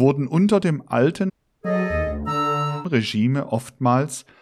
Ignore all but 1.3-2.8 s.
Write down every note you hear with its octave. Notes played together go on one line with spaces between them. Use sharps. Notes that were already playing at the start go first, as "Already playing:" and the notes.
F#3 G#4 A4 D#5
D#2
D2
D3 A#5 E6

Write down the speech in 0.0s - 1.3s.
wurden unter dem alten